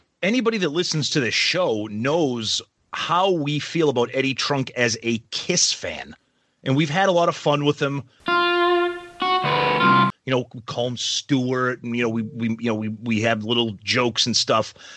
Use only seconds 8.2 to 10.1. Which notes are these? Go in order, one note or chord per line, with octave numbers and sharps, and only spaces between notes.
F4
F#4
D2 B3
C2 F4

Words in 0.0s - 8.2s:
anybody that listens to this show knows how we feel about Eddie Trunk as a Kiss fan, and we've had a lot of fun with him